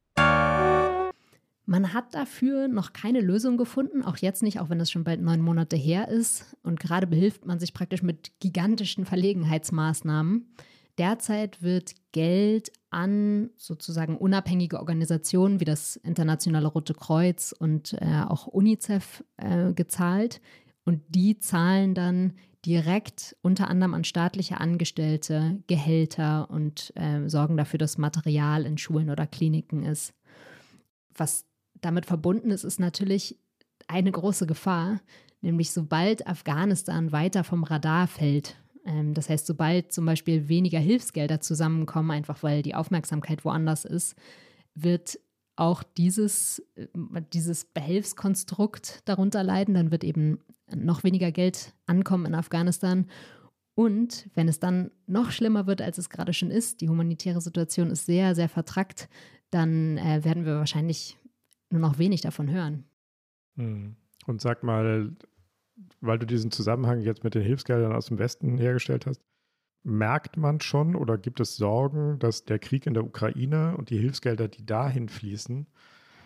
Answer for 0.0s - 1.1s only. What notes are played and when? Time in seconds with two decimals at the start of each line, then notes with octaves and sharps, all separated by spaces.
0.17 D#2 C#5 D5 F5
0.57 F#4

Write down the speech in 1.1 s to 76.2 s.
Man hat dafür noch keine Lösung gefunden, auch jetzt nicht, auch wenn das schon bald neun Monate her ist. Und gerade behilft man sich praktisch mit gigantischen Verlegenheitsmaßnahmen. Derzeit wird Geld an sozusagen unabhängige Organisationen wie das Internationale Rote Kreuz und äh, auch UNICEF äh, gezahlt. Und die zahlen dann direkt unter anderem an staatliche Angestellte Gehälter und äh, sorgen dafür, dass Material in Schulen oder Kliniken ist. Was damit verbunden ist, ist natürlich eine große Gefahr, nämlich sobald Afghanistan weiter vom Radar fällt. Ähm, das heißt, sobald zum Beispiel weniger Hilfsgelder zusammenkommen, einfach weil die Aufmerksamkeit woanders ist, wird auch dieses, äh, dieses Behelfskonstrukt darunter leiden. Dann wird eben noch weniger Geld ankommen in Afghanistan. Und wenn es dann noch schlimmer wird, als es gerade schon ist, die humanitäre Situation ist sehr, sehr vertrackt, dann äh, werden wir wahrscheinlich nur noch wenig davon hören. Hm. Und sag mal, weil du diesen Zusammenhang jetzt mit den Hilfsgeldern aus dem Westen hergestellt hast, merkt man schon oder gibt es Sorgen, dass der Krieg in der Ukraine und die Hilfsgelder, die dahin fließen,